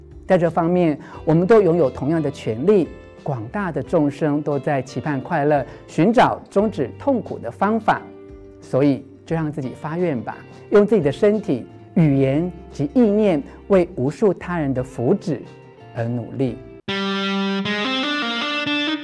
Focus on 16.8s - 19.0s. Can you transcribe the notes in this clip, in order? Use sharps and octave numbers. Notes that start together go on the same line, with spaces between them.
G3
G#3
C4
D4
A#3
D4
D4
D#4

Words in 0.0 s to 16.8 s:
在这方面，我们都拥有同样的权利。广大的众生都在期盼快乐，寻找终止痛苦的方法。所以，就让自己发愿吧。用自己的身体、语言及意念，为无数他人的福祉而努力